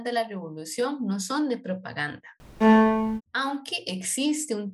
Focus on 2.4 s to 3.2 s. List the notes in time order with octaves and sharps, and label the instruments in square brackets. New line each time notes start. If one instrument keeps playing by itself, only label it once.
[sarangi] A3